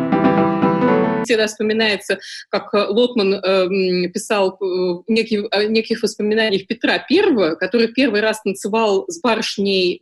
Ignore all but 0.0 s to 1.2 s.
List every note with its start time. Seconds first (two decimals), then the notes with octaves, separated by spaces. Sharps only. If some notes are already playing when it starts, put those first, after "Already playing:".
Already playing: C3 E3
0.12 E3 G3
0.24 E3 G3
0.37 E3 G3
0.62 E3 G3
0.81 B3
0.87 F#3 A3
1.04 A3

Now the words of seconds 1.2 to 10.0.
всегда вспоминается, как Лотман э, писал э, некие, о неких воспоминаниях Петра Первого, который первый раз танцевал с барышней